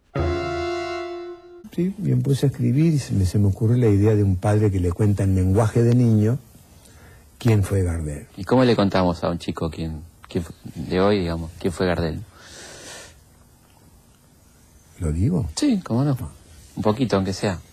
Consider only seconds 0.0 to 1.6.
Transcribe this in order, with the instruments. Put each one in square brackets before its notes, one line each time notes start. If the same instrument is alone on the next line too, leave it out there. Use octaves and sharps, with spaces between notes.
[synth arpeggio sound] E2 C#3 [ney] F4 [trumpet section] F#4 E5 F5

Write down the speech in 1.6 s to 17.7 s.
Sí, y empecé a escribir y se me, se me ocurrió la idea de un padre que le cuenta en lenguaje de niño quién fue Gardel. ¿Y cómo le contamos a un chico quién, quién de hoy, digamos, quién fue Gardel? ¿Lo digo? Sí, cómo no. Un poquito, aunque sea.